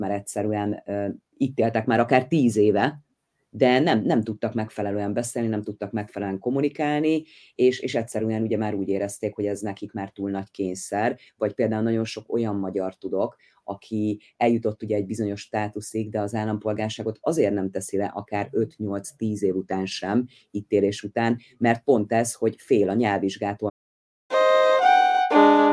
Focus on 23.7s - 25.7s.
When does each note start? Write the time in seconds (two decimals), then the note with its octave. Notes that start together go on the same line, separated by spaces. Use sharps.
24.31 C5 D#5
24.81 F#5 G5
25.30 G#3 D4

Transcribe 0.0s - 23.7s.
mert egyszerűen itt éltek már akár tíz éve, de nem, nem tudtak megfelelően beszélni, nem tudtak megfelelően kommunikálni, és, és egyszerűen ugye már úgy érezték, hogy ez nekik már túl nagy kényszer, vagy például nagyon sok olyan magyar tudok, aki eljutott ugye egy bizonyos státuszig, de az állampolgárságot azért nem teszi le akár 5-8-10 év után sem, itt élés után, mert pont ez, hogy fél a nyelvvizsgától